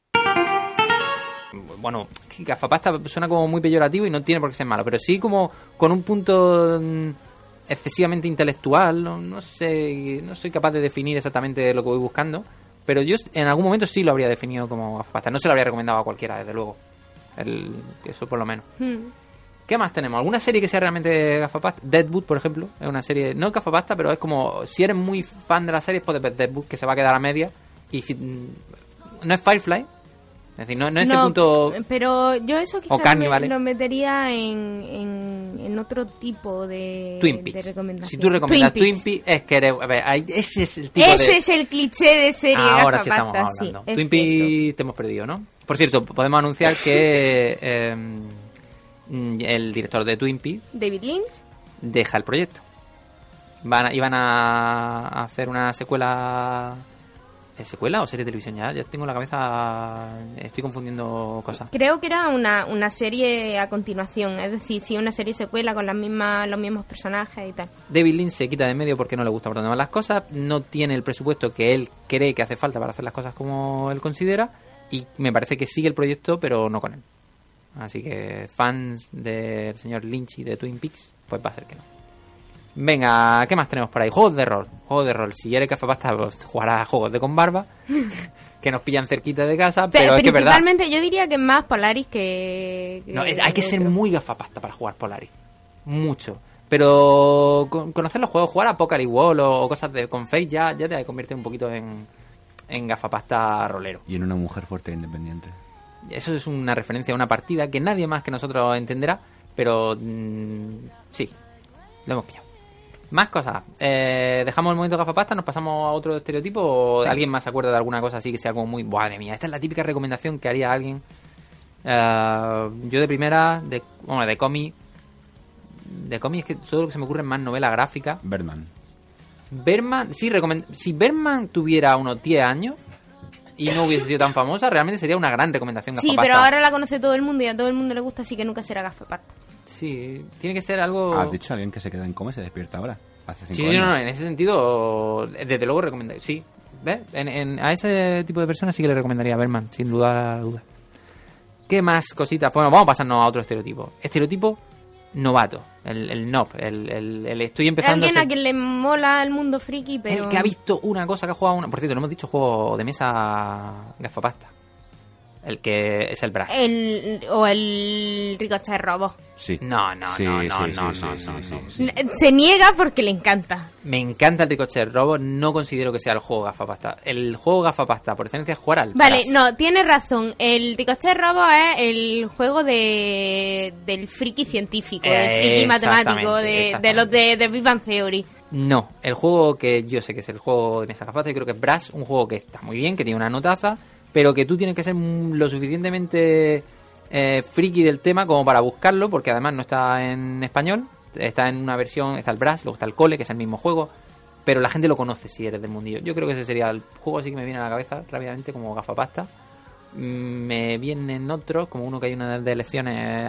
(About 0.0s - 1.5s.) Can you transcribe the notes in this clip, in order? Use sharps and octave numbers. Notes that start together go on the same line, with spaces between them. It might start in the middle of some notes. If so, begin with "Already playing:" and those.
A#4
G4
F4
G4
A4
A#4
C#5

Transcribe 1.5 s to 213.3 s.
Bueno, gafapasta suena como muy peyorativo y no tiene por qué ser malo. Pero sí como con un punto... mm, excesivamente intelectual, no, sé, no soy capaz de definir exactamente lo que voy buscando, pero yo en algún momento sí lo habría definido como gafapasta, no se lo habría recomendado a cualquiera, desde luego, eso por lo menos. Hmm. ¿Qué más tenemos? ¿Alguna serie que sea realmente gafapasta? Deadwood, por ejemplo, es una serie, no es gafapasta, pero es como, si eres muy fan de la serie, puedes ver Deadwood, que se va a quedar a media, y si no es Firefly, es decir, no, no es el punto... Pero yo eso quizás Carnival, me- lo metería en, en, en otro tipo de, Twin de Peaks. recomendación. Si tú recomiendas Twin Twin Peaks. Peaks, es que eres, a ver, ese es el tipo Ese de... es el cliché de serie Ahora sí estamos hablando. sí, Twin. Peaks te hemos perdido, ¿no? Por cierto, podemos anunciar que eh, el director de Twin Peaks David Lynch. deja el proyecto. Van a- iban a hacer una secuela... ¿Es secuela o serie de televisión? Ya, ya tengo en la cabeza... Estoy confundiendo cosas. Creo que era una, una serie a continuación, es decir, sí, una serie secuela con las mismas, los mismos personajes y tal. David Lynch se quita de medio porque no le gusta por donde van las cosas, no tiene el presupuesto que él cree que hace falta para hacer las cosas como él considera y me parece que sigue el proyecto pero no con él. Así que fans del señor Lynch y de Twin Peaks, pues va a ser que no. Venga, ¿qué más tenemos por ahí? Juegos de rol, juegos de rol. Si eres cafapasta, pues jugarás a juegos de con barba, que nos pillan cerquita de casa, pero, Pero es que verdad. principalmente yo diría que es más Polaris que... que No, hay que ser muy gafapasta para jugar Polaris. Mucho. Pero con- conocer los juegos, jugar a Poker Wall o, o cosas de, con Face ya, ya te convierte un poquito en, en gafapasta rolero. Y en una mujer fuerte e independiente. Eso es una referencia a una partida que nadie más que nosotros entenderá, pero mm, sí, lo hemos pillado. Más cosas. Eh, ¿Dejamos el momento gafapasta? ¿Nos pasamos a otro estereotipo? ¿O alguien más se acuerda de alguna cosa así que sea como muy... Madre mía, esta es la típica recomendación que haría alguien. Eh, yo de primera, de, bueno, de cómic... De cómic es que solo lo que se me ocurre es más novela gráfica. Berman. Berman, sí, si Berman tuviera unos 10 años y no hubiese sido tan famosa, realmente sería una gran recomendación Sí, gafapasta. pero ahora la conoce todo el mundo y a todo el mundo le gusta, así que nunca será gafapasta. Sí, tiene que ser algo... ¿Has dicho a alguien que se queda en coma y se despierta ahora? Hace Sí, cinco sí, años. no, no, en ese sentido, desde luego recomendaría. Sí, ¿ves? En, en- a ese tipo de personas sí que le recomendaría a Berman, sin duda duda. ¿Qué más cositas? Bueno, vamos a pasarnos a otro estereotipo. Estereotipo novato, el, el NOP, el, el, el estoy empezando Alguien a a quien le mola el mundo friki, pero... el que ha visto una cosa que ha jugado una... Por cierto, no hemos dicho juego de mesa gafapasta. El que es el Brass. El, o el Ricochet Robo. Sí. No, no, Sí, no, sí, no, sí, no, sí, no, sí, no, sí, no. sí. Se niega porque le encanta. Me encanta el Ricochet Robo, no considero que sea el juego gafapasta. El juego gafapasta, por excelencia, es jugar al Vale, no, tienes razón. El Ricochet Robo es el juego de del friki científico, del Eh, friki matemático, exactamente, de, los de, de Big Bang Theory. No, el juego que yo sé que es el juego de mesa gafapasta, yo creo que es Brass, un juego que está muy bien, que tiene una notaza, pero que tú tienes que ser lo suficientemente eh, friki del tema como para buscarlo, porque además no está en español, está en una versión, está el Brass, luego está el Cole, que es el mismo juego, pero la gente lo conoce si eres del mundillo. Yo creo que ese sería el juego así que me viene a la cabeza rápidamente como gafapasta. Mm, Me vienen otros, como uno que hay una de elecciones